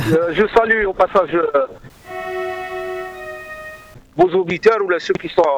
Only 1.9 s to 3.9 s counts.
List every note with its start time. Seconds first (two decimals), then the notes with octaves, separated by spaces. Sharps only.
2.06 F#4 E5
3.11 D#5